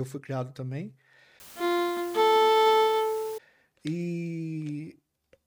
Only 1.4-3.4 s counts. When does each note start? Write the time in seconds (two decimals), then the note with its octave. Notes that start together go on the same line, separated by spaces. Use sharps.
1.57 F4
2.16 A4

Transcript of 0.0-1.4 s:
eu fui criado também.